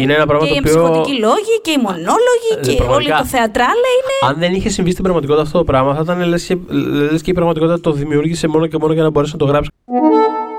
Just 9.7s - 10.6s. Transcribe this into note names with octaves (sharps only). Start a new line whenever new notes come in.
B3
D#4
A4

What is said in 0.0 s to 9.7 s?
Είναι ένα πράγμα και το οποίο. Και οι ψυχοτικοί λόγοι και οι μονόλογοι ε, και όλη το θεατράλε είναι. Αν δεν είχε συμβεί στην πραγματικότητα αυτό το πράγμα, θα ήταν λες και, λες και η πραγματικότητα το δημιούργησε μόνο και μόνο για να μπορέσει να το γράψει